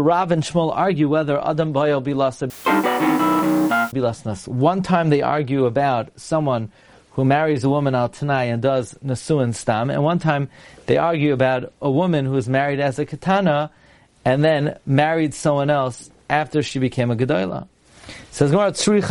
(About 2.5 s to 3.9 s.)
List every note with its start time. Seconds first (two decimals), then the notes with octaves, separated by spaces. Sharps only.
2.66 G3 D4 D#4 F4 A4 C5
2.84 B3 F#4 D5
3.00 D#3 E3 A3 B3 C4
3.19 B1 D#3 E4
3.41 F#2 D#3
3.70 A#2 F5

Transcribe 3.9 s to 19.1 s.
Bilas Nos? One time they argue about someone who marries a woman al Tanai and does Nasuin Stam, and one time they argue about a woman who was married as a Katana and then married someone else after she became a Gedola. Says Gemara Tzricha,